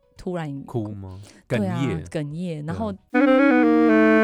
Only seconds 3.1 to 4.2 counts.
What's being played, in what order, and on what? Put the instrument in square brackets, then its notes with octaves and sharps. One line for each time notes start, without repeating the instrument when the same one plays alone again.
[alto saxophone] B3 [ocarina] D4
[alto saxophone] C#4
C4
[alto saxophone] C#4 [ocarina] D#4
[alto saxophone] B3
A#3
A3